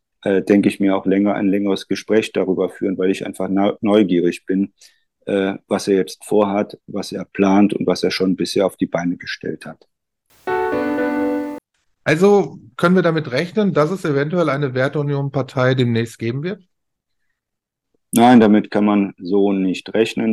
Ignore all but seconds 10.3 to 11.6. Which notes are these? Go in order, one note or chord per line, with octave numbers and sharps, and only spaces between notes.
F#4 A4
B3 D4
B3 D4